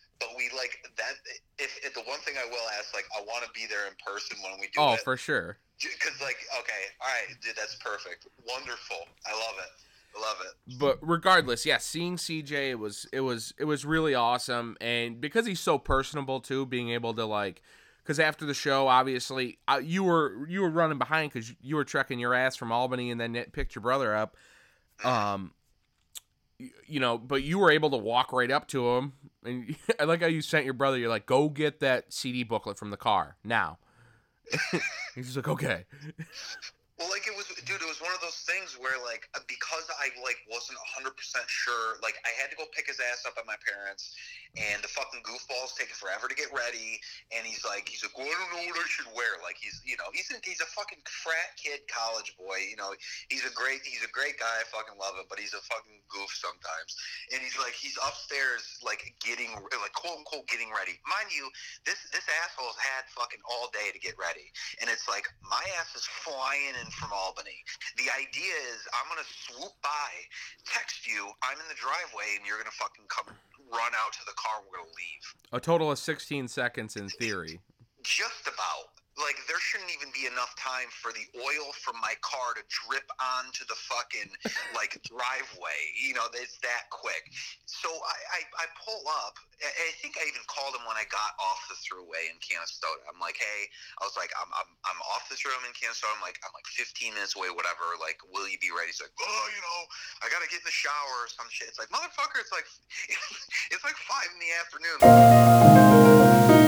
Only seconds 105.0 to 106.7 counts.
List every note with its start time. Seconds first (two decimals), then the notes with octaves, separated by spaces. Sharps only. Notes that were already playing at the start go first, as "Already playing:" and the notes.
105.02 A#2 A#3 F4 C5 D#5 F5
105.17 F5
105.31 D#5
105.46 F5
105.61 C3 D#3 G#3 F5
105.75 C5
105.91 A#4
106.05 A#4
106.20 A#2 A#3 F4 C5 F5
106.49 D#4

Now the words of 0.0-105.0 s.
But we like that. If, if the one thing I will ask, like, I want to be there in person when we do Oh, it. for sure. Because like, okay, all right, dude, that's perfect, wonderful. I love it. Love it. but regardless, yeah, seeing CJ it was it was it was really awesome, and because he's so personable too, being able to like, because after the show, obviously uh, you were you were running behind because you were trekking your ass from Albany and then picked your brother up, um, you know, but you were able to walk right up to him, and I like how you sent your brother. You're like, go get that CD booklet from the car now. he's just like, okay. Well, like it was, dude. It was one of those things where, like, uh, because I like wasn't hundred percent sure, like, I had to go pick his ass up at my parents, and the fucking goofball's taking forever to get ready. And he's like, he's like, well, I don't know what I should wear. Like, he's, you know, he's a, he's a fucking frat kid, college boy. You know, he's a great, he's a great guy. I fucking love him, but he's a fucking goof sometimes. And he's like, he's upstairs, like, getting, like, quote unquote, getting ready. Mind you, this this asshole's had fucking all day to get ready, and it's like my ass is flying in from Albany. The idea is I'm gonna swoop by, text you, I'm in the driveway, and you're gonna fucking come run out to the car. We're gonna leave. A total of 16 seconds in theory. Just about. Like there shouldn't even be enough time for the oil from my car to drip onto the fucking like driveway. You know, it's that quick. So I, I, I pull up. I think I even called him when I got off the Thruway in Canastota. I'm like, hey, I was like, I'm, I'm, I'm off the Thruway in Canastota. I'm like, I'm like 15 minutes away, whatever. Like, will you be ready? He's like, oh, you know, I gotta get in the shower or some shit. It's like, motherfucker, it's like, it's like five in the afternoon.